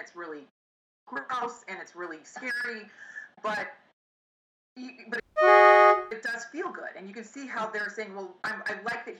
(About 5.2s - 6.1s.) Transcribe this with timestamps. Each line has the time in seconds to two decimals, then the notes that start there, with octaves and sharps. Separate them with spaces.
5.37 D#5
5.42 F#4
5.47 G#4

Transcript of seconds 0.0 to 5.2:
it's really gross and it's really scary. But but